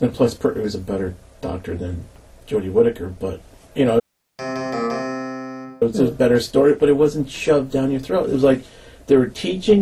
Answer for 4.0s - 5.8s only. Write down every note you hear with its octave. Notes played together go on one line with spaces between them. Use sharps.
C3
C3
A#2
C3